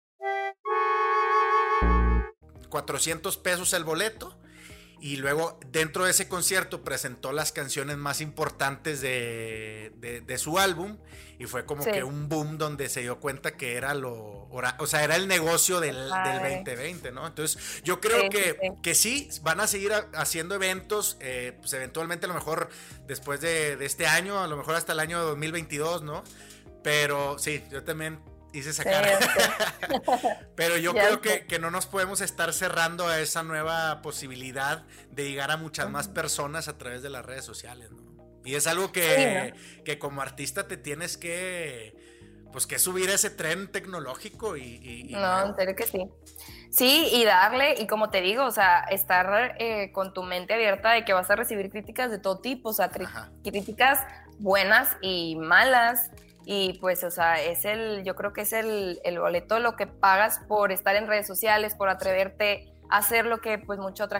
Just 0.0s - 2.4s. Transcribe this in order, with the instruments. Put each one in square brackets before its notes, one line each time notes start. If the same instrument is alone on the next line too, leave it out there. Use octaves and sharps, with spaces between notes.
[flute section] G4 E5 G5
[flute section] F#4 G#4 A4 [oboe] C#6
[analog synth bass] A#1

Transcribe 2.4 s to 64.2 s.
400 pesos el boleto y luego dentro de ese concierto presentó las canciones más importantes de, su álbum y fue como que un boom donde se dio cuenta que era lo, o sea, era el negocio del, 2020, ¿no? Entonces yo creo que, que sí, van a seguir haciendo eventos, eh, pues eventualmente a lo mejor después de, de este año, a lo mejor hasta el año 2022, ¿no? Pero sí, yo también hice esa cara. Pero yo creo que, que, no nos podemos estar cerrando a esa nueva posibilidad de llegar a muchas más personas a través de las redes sociales, ¿no? Y es algo que, que como artista te tienes que, pues que subir ese tren tecnológico y... no, en serio que sí. Sí, y darle, y como te digo, o sea, estar eh, con tu mente abierta de que vas a recibir críticas de todo tipo, o sea, críticas buenas y malas, y pues, o sea, es el, yo creo que es el, el, boleto lo que pagas por estar en redes sociales, por atreverte a hacer lo que pues mucha otra